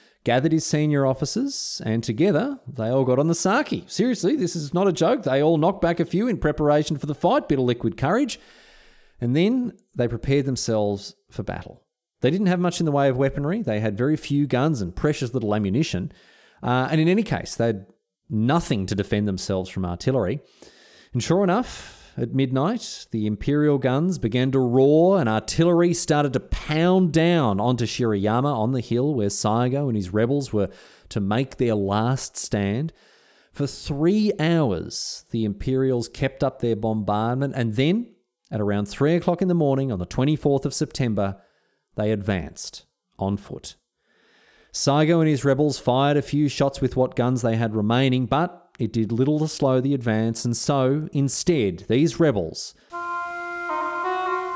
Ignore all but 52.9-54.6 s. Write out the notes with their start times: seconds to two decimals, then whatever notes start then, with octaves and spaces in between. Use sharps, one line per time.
52.93 F4
53.70 D#4
53.82 F4
54.04 F#4
54.27 F4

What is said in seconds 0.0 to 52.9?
gathered his senior officers, and together they all got on the sake. Seriously, this is not a joke. They all knocked back a few in preparation for the fight, bit of liquid courage, and then they prepared themselves for battle. They didn't have much in the way of weaponry. They had very few guns and precious little ammunition. Uh, and in any case, they had nothing to defend themselves from artillery. And sure enough, at midnight, the Imperial guns began to roar and artillery started to pound down onto Shiroyama on the hill where Saigo and his rebels were to make their last stand. For three hours, the Imperials kept up their bombardment, and then, at around three o'clock in the morning on the 24th of September, they advanced on foot. Saigo and his rebels fired a few shots with what guns they had remaining, but it did little to slow the advance, and so, instead, these rebels,